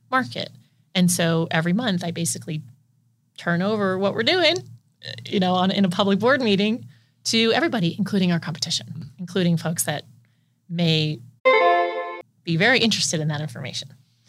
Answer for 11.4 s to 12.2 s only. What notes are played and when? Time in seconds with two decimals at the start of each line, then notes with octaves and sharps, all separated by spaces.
11.45 C5
11.53 A4
11.60 F4